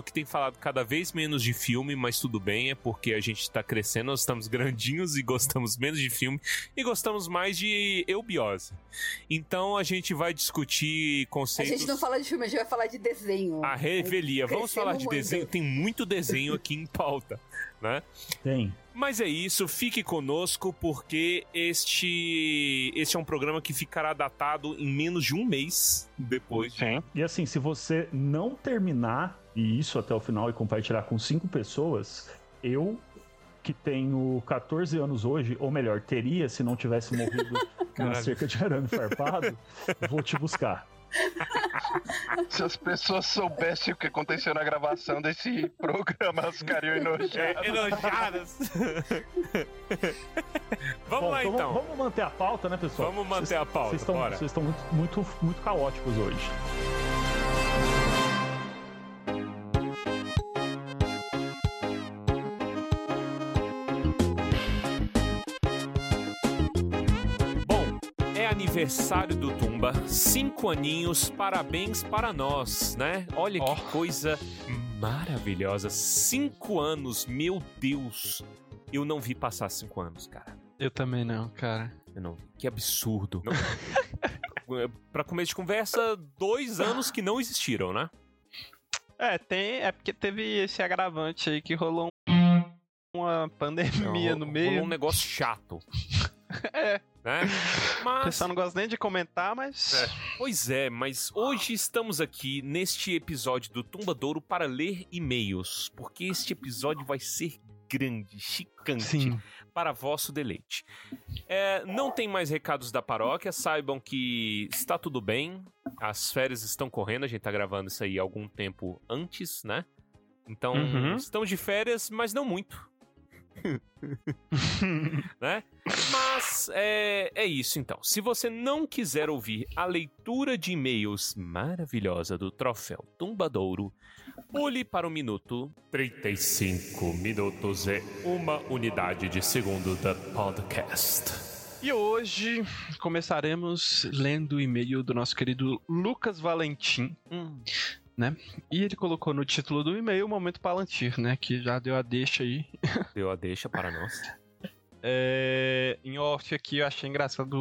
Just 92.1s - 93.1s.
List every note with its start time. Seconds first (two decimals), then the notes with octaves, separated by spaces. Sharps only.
92.29 F3